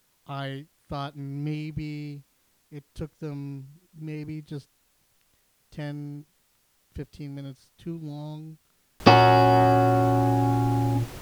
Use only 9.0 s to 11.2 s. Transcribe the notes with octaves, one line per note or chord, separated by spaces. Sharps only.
A#2 C#4 F#4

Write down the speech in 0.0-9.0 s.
I thought maybe it took them maybe just 10, 15 minutes too long